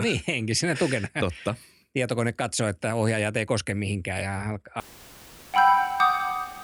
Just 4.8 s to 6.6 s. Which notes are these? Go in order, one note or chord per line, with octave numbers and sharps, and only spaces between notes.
F#5 G5 B5 E6 G6
F#5 D6 D#6 G6